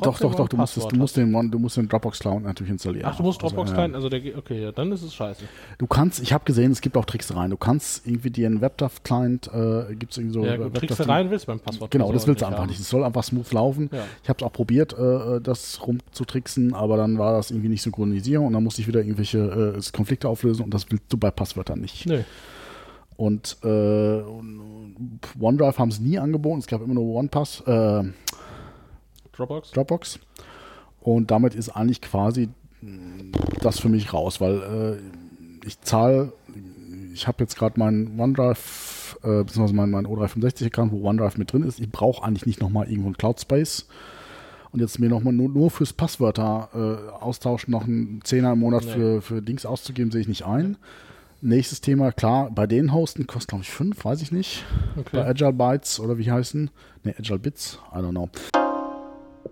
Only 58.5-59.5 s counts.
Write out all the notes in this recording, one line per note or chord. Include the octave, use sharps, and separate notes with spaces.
C#4 D#4 F4 C5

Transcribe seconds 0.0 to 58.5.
doch, trotzdem doch, doch, du musst, du musst den du musst den Dropbox Cloud natürlich installieren. Ach, du musst Also, Dropbox. Client, also der geht, okay, ja, dann ist es scheiße. Du kannst, ich habe gesehen, es gibt auch Tricks rein. Du kannst irgendwie dir einen WebDAV Client, äh, gibt es irgendwie so Ja, gut, du rein, willst du beim Passwort. Genau, das willst du einfach haben. nicht. Es soll einfach smooth laufen. Ja. Ich habe es auch probiert, äh, das rumzutricksen, aber dann war das irgendwie nicht synchronisieren und dann musste ich wieder irgendwelche äh, Konflikte auflösen und das willst du bei Passwörtern nicht. Nö. Und äh, OneDrive haben es nie angeboten. Es gab immer nur OnePass, äh, Dropbox? Dropbox. Und damit ist eigentlich quasi das für mich raus, weil äh, ich zahle, ich habe jetzt gerade meinen OneDrive, äh, beziehungsweise meinen mein O365-Account, wo OneDrive mit drin ist. Ich brauche eigentlich nicht nochmal irgendwo einen Cloud Space. Und jetzt mir nochmal nur, nur fürs Passwörter äh, austauschen, noch einen Zehner im Monat Nee. für, für Dings auszugeben, sehe ich nicht ein. Nächstes Thema, klar, bei den Hosten kostet, glaube ich, fünf, weiß ich nicht. Bei Okay. Agile Bytes oder wie heißen? Ne, Agile Bits, I don't know.